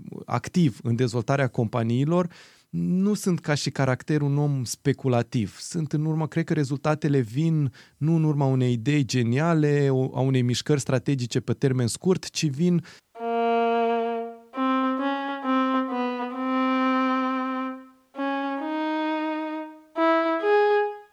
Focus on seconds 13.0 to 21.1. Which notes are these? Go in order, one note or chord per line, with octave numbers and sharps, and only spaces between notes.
A#3
C4
C#4
C4
B3
C4
C#4
D#4
E4
G#4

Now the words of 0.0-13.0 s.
activ în dezvoltarea companiilor. Nu sunt ca și caracter un om speculativ. Sunt în urmă, cred că rezultatele vin nu în urma unei idei geniale, a unei mișcări strategice pe termen scurt, ci vin